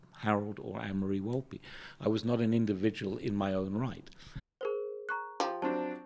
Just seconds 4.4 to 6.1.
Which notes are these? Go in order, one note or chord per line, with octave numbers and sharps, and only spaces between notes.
G#4 A#4 C5
A#5 C#6 F#6
F3 G4
F#3 C4 D4 C5 A5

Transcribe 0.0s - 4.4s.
Harold or Anne-Marie Wolpe. I was not an individual in my own right,